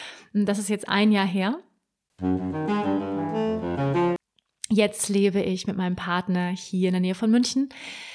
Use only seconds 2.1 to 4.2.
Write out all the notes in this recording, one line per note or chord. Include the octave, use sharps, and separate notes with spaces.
F#2
F#2
D#3
G#3
G2
G2
E3
A3
F2
F2
C#3
F3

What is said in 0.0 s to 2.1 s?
Und das ist jetzt ein Jahr her.